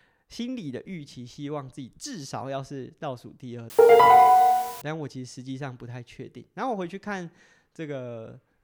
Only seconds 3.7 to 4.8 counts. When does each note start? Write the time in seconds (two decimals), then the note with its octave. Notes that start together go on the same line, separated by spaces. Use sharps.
3.79 A#4
3.89 F5
3.99 B5
4.10 F#5